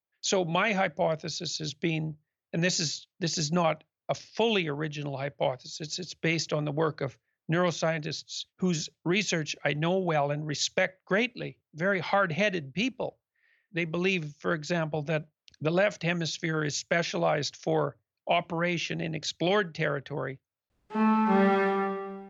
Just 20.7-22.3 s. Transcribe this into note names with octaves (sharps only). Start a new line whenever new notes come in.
A3
G3